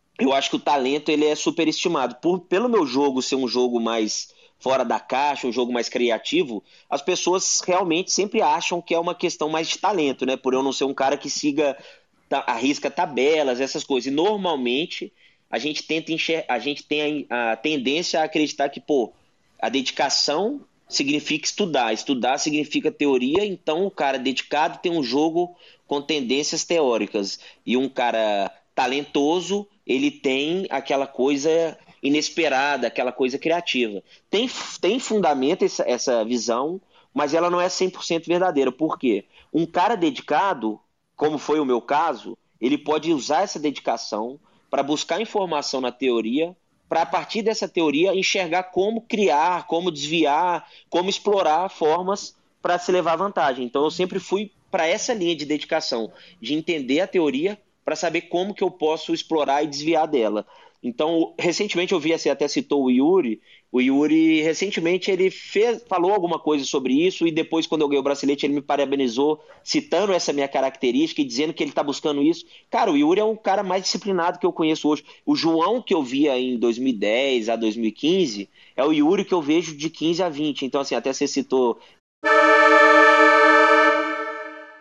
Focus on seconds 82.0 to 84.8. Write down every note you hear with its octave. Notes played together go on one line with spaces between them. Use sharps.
D#4 A4 D5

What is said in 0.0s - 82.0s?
eu acho que o talento ele é superestimado. Por, pelo meu jogo ser um jogo mais fora da caixa, um jogo mais criativo, as pessoas realmente sempre acham que é uma questão mais de talento, né? Por eu não ser um cara que siga, tá, arrisca tabelas, essas coisas. E normalmente a gente tenta enxer a gente tem a, a tendência a acreditar que, pô, a dedicação significa estudar, estudar significa teoria, então o cara dedicado tem um jogo com tendências teóricas e um cara talentoso, ele tem aquela coisa inesperada, aquela coisa criativa. Tem, tem fundamento essa, essa visão, mas ela não é 100% verdadeira. Por quê? Um cara dedicado, como foi o meu caso, ele pode usar essa dedicação para buscar informação na teoria, para a partir dessa teoria enxergar como criar, como desviar, como explorar formas para se levar vantagem. Então eu sempre fui para essa linha de dedicação, de entender a teoria para saber como que eu posso explorar e desviar dela. Então, recentemente eu vi, você até citou o Yuri, o Yuri, recentemente, ele fez, falou alguma coisa sobre isso e depois, quando eu ganhei o bracelete, ele me parabenizou, citando essa minha característica e dizendo que ele está buscando isso. Cara, o Yuri é um cara mais disciplinado que eu conheço hoje. O João que eu via em 2010 a 2015 é o Yuri que eu vejo de 15 a 20. Então, assim, até você citou